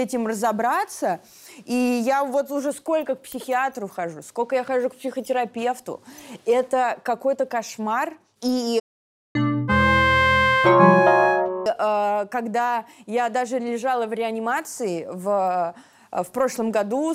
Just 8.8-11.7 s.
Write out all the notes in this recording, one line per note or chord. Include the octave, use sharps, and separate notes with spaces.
B2 A3 D4
E2 G#3 C5
C3 F#3 G#3 F4 C#5
F3 G3 G#5 B5
D#5 F5 A#5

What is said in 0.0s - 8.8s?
этим разобраться. И я вот уже сколько к психиатру хожу, сколько я хожу к психотерапевту. Это какой-то кошмар. И